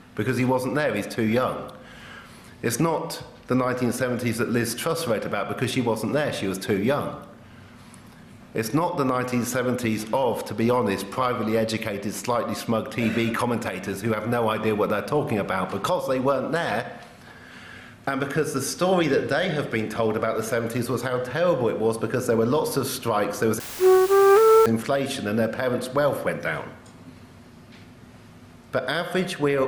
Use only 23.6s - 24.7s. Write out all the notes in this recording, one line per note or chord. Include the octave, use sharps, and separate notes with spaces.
F#4
G4
A4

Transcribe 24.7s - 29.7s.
inflation, and their parents' wealth went down. But average real,